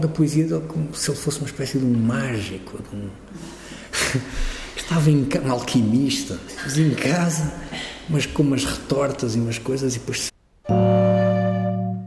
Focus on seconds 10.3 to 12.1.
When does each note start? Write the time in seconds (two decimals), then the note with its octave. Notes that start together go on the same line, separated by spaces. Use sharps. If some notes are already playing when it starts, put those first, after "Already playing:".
10.69 A2 F#3 D5 F5